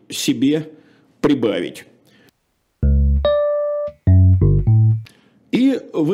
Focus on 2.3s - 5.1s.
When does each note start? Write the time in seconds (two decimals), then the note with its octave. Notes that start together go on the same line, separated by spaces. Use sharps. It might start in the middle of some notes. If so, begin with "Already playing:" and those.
2.83 C#2
3.25 D5
4.07 F#2
4.42 G1
4.67 A2